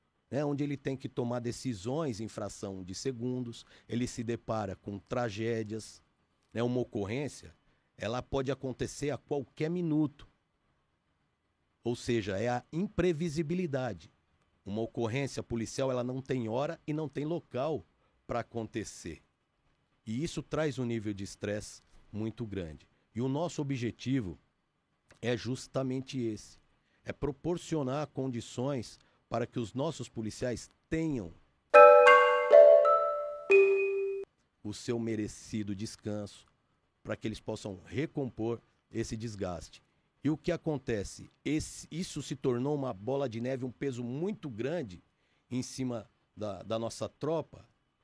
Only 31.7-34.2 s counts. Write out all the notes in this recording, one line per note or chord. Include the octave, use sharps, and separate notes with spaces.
B4 D5 G#5 E6 G6 D#7
A5 C#6 F#6 G6 C7 F7
A4 C5 D5 E5
E6
G4 D#7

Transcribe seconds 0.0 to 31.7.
né? onde ele tem que tomar decisões em fração de segundos, ele se depara com tragédias, né? uma ocorrência, ela pode acontecer a qualquer minuto. Ou seja, é a imprevisibilidade. Uma ocorrência policial ela não tem hora e não tem local para acontecer. E isso traz um nível de estresse muito grande. E o nosso objetivo é justamente esse: é proporcionar condições para que os nossos policiais tenham